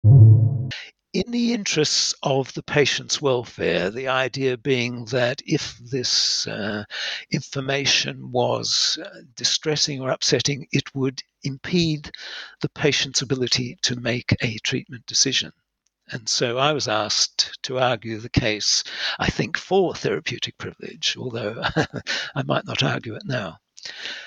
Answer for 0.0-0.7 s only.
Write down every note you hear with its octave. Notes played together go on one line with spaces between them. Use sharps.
G#2
C#3
A2